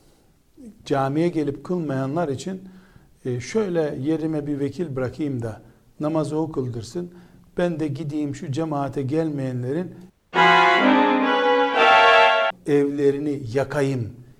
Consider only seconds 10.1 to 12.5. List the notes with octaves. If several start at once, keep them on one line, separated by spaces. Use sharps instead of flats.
F3 F#4 F5 G#5 B5
G#3 C4 D4 D#4 G#4
C#4 B4
A#4 C#5 E5 F5 G5 A5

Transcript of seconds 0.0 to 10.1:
camiye gelip kılmayanlar için e, şöyle yerime bir vekil bırakayım da namazı o kıldırsın. Ben de gideyim şu cemaate gelmeyenlerin